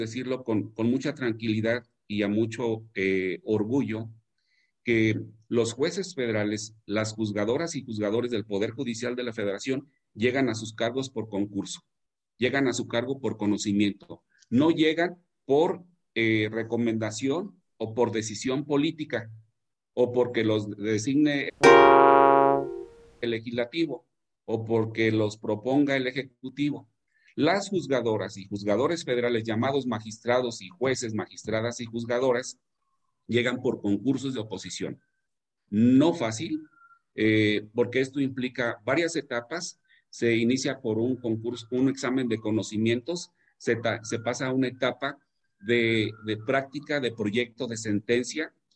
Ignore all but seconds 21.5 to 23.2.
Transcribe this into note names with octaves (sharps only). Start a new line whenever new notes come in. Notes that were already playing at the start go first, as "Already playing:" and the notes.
C#3 F4 G4 A#4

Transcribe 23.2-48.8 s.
el legislativo o porque los proponga el ejecutivo. Las juzgadoras y juzgadores federales llamados magistrados y jueces, magistradas y juzgadoras llegan por concursos de oposición. No fácil, eh, porque esto implica varias etapas. Se inicia por un concurso, un examen de conocimientos, se, pasa a una etapa de, de práctica de proyecto de sentencia,